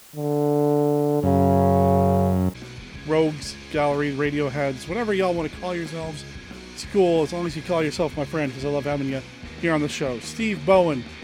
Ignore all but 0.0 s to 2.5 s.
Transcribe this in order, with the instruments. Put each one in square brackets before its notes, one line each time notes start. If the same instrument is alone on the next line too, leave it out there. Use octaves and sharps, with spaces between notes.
[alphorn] D3
[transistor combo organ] F#2 [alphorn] C#3